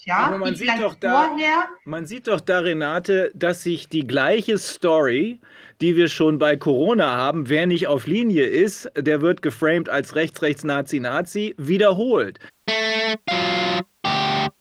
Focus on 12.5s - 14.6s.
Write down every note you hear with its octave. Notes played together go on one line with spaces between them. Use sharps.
A3
F#3 F4
D2 G4